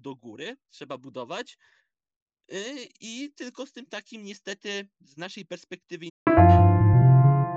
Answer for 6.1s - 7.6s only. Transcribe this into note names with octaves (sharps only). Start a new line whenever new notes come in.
E4
F#2 F3 F4
G2
G#2
B2
C3
C#3